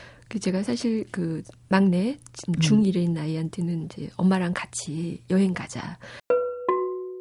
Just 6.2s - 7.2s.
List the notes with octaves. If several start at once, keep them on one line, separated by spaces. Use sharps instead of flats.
B4
F#4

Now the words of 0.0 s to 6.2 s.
그 제가 사실 그 막내 지금 중1인 음. 아이한테는 이제 엄마랑 같이 여행 가자.